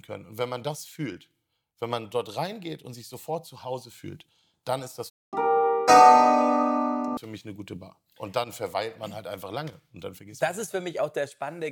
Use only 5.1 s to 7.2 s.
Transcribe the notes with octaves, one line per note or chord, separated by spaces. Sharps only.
G4 A#4
B3 D4 D#4 D#5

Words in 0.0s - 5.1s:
können. Und wenn man das fühlt, wenn man dort reingeht und sich sofort zu Hause fühlt, dann ist das